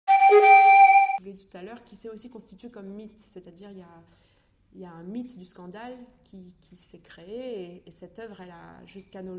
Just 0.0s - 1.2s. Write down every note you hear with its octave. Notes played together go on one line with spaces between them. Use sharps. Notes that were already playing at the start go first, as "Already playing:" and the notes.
G5
G5
G#4
G5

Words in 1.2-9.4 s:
vous l'ai dit tout à l'heure, qui s'est aussi constitué comme mythe. C'est-à-dire, il y a, un mythe du scandale qui s'est créé, et, cette œuvre, elle a, jusqu'à nos